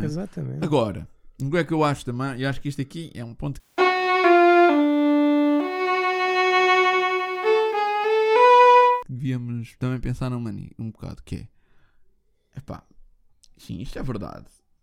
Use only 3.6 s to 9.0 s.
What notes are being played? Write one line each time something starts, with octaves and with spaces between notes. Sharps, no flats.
F#4
F4
D4
F#4
A4
G#4
A4
B4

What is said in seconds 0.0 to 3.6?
Exatamente. Agora, o que é que eu acho também, e acho que isto aqui é um ponto